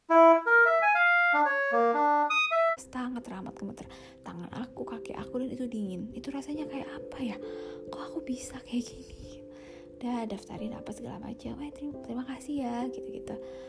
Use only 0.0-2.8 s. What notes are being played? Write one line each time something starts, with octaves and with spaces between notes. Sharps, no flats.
E4
A#4
E5
G#5
F5
D4
C#5
A#3
D4
D#6
E5